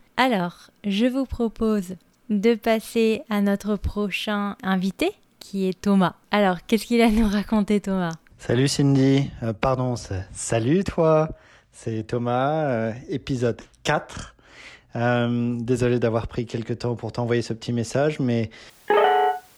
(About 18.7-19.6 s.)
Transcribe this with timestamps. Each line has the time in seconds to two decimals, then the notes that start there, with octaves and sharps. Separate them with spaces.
18.90 G#4
18.94 A4
18.97 D#5
19.01 E5
19.04 F#5